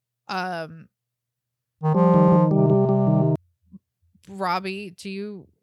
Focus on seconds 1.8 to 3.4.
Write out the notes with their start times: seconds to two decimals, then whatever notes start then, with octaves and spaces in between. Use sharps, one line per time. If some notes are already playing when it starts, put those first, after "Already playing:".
1.83 D#3
1.94 F3 G3
2.14 D#3
2.32 D#3
2.51 C3 G3
2.70 G3
2.89 G3
3.07 D#3